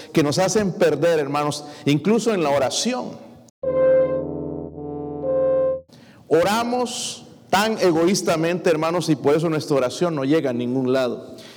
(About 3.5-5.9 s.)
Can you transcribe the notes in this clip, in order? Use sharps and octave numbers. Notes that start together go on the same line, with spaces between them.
E2 D3 C5
E2 D3
C5